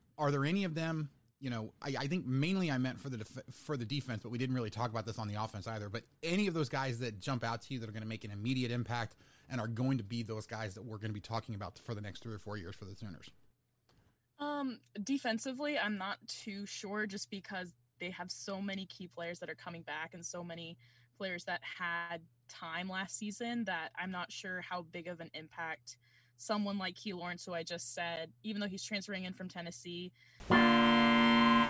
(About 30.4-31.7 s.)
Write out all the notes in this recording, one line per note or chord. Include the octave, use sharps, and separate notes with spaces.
D3 A#3 F4 C6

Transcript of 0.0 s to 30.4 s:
are there any of them? You know, I, I think mainly I meant for the def- for the defense, but we didn't really talk about this on the offense either. But any of those guys that jump out to you that are going to make an immediate impact and are going to be those guys that we're going to be talking about for the next three or four years for the Sooners. Um, defensively, I'm not too sure just because they have so many key players that are coming back and so many players that had time last season that I'm not sure how big of an impact someone like Key Lawrence, who I just said, even though he's transferring in from Tennessee,